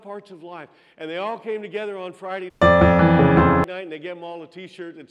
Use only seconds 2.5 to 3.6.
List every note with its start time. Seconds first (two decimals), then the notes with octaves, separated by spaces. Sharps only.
2.61 F2 D5
2.81 F2
2.99 E3
3.19 C#3
3.37 F2 C5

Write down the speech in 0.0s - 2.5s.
parts of life. And they all came together on Friday